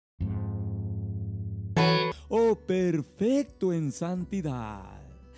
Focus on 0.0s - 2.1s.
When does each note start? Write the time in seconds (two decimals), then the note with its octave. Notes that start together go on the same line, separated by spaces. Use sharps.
0.21 F2 G#2
1.76 E3 F#3 A4 B4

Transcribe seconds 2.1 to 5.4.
oh perfecto en santidad.